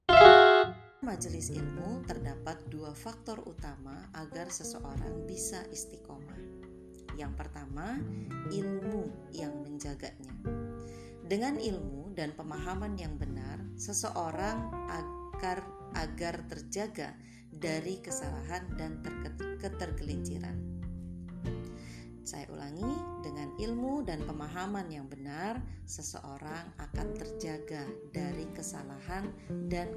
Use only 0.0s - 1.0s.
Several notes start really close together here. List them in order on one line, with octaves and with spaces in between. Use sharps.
F4 E5 F5 G#4 F#4